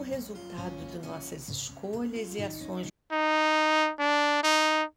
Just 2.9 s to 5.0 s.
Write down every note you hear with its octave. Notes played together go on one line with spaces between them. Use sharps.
D#4
D4
D#4